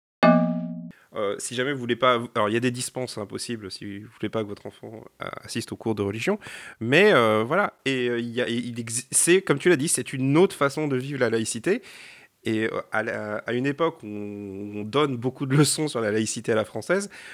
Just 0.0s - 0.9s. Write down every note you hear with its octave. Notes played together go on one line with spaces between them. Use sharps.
F3 A#3 B3 D#5 E5 D6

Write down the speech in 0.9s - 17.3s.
euh, si jamais vous voulez pas, alors il y a des dispenses impossibles si vous voulez pas que votre enfant euh, assiste aux cours de religion, mais euh, voilà. Et euh, c'est comme tu l'as dit, c'est une autre façon de vivre la laïcité. Et euh, à, une époque où on, on donne beaucoup de leçons sur la laïcité à la française,